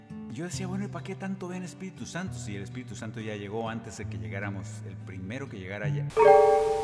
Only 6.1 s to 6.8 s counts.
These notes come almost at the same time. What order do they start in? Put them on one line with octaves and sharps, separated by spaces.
A4 A#5 G#4 D5 G5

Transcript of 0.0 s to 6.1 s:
yo decía, bueno, ¿y para qué tanto ven Espíritu Santo? Si el Espíritu Santo ya llegó antes de que llegáramos, el primero que llegara ya.